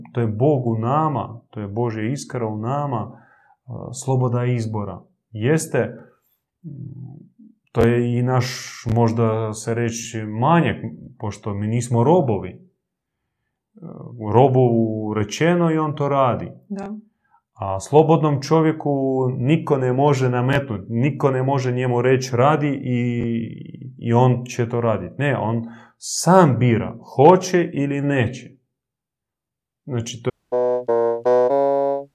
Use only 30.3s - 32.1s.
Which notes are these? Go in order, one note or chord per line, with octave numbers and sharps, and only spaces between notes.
B2
A#2
B2
C#3